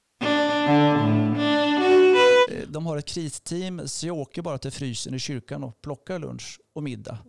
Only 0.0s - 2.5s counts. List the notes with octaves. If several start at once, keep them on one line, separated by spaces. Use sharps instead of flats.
D4
D3
A2
D4
F#4
B4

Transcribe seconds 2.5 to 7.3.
Eh, De har ett kristeam så jag åker bara till frysen i kyrkan och plockar lunch och middag.